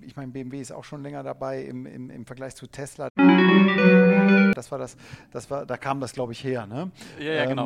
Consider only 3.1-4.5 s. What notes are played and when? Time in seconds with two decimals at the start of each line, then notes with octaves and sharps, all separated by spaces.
3.19 F#3 C#4
3.29 E4
3.38 F#4
3.48 G3 F#4
3.59 F#4
3.68 G4
3.78 F#3 B4
4.08 G3
4.28 B4
4.37 A#4